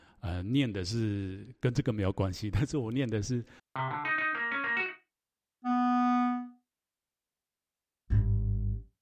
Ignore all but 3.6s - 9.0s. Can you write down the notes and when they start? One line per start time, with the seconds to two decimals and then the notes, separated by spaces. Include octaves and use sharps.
3.76 C3
3.91 D3
4.05 D#4
4.18 D#4
4.35 A#3
4.52 C#4
4.64 A#3
4.77 F#4
5.65 B3
8.10 G#1 G2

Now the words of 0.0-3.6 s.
呃念的是跟这个没有关系， 但是我念的是